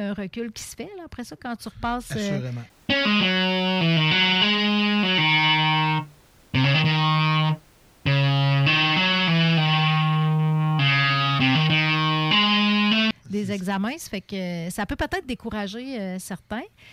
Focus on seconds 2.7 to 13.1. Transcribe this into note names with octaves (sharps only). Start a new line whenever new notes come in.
C#4
G#3
F#3
E3
D#3
F#3
G#3
F#3
D#3
C3
C#3
D#3
D#3
C#3
D#3
F#3
E3
D#3
C#3
C3
D#3
D#3
G#3
A3